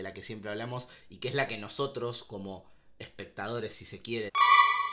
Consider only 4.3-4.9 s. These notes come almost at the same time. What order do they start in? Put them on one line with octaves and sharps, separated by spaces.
C#6 D6 B5